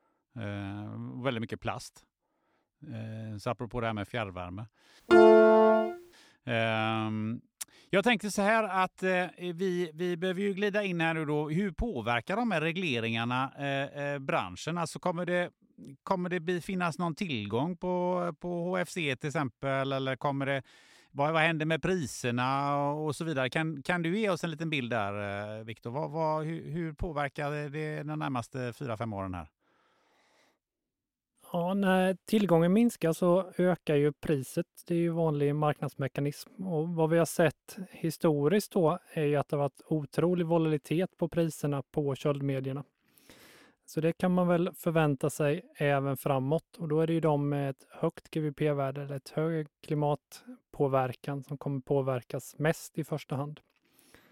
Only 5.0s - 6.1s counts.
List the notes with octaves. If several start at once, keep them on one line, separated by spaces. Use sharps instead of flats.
A3 F4